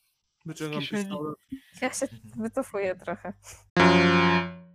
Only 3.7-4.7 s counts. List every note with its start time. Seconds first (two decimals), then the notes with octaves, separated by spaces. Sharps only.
3.76 F#2 F3